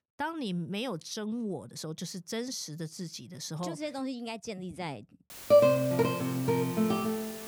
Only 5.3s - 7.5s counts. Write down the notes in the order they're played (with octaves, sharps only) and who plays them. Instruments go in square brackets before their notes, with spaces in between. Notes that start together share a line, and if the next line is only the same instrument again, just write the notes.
[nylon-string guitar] D5
C3 C5
F3
A#4
C5
C3
F3 A#4
A3
G4
A3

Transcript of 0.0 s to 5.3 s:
当你没有真我的时候，就是真实的自己的时候，就这些东西应该建立在。